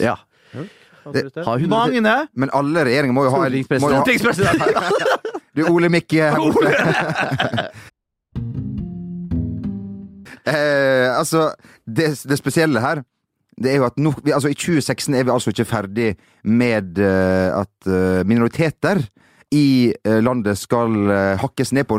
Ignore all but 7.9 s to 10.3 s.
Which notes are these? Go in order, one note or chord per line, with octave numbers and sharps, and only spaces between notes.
A#2
C2 G#2
F3
E2 G#2
G3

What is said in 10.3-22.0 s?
eh, altså, det, det spesielle her det er jo at no, vi, altså I 2016 er vi altså ikke ferdig med uh, at uh, minoriteter i uh, landet skal hakkes ned på.